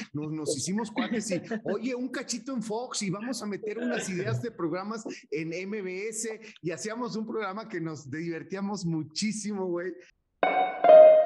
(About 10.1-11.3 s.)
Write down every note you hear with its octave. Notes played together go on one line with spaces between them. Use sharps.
F#5
F5
D#5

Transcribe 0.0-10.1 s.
Nos, nos, hicimos cuates y, oye, un cachito en Fox y vamos a meter unas ideas de programas en MBS y hacíamos un programa que nos divertíamos muchísimo, güey,